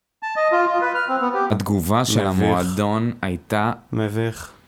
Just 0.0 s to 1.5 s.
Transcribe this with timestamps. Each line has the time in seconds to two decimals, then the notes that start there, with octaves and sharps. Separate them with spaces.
0.23 A5
0.36 D#5
0.52 F4
0.67 F4
0.81 B4
0.95 F6
1.08 C4
1.21 B3
1.34 G4